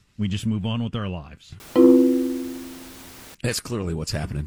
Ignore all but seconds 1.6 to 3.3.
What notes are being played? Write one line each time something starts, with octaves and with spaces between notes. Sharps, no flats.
C4 E4 F4 B4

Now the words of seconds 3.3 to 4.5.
That's clearly what's happening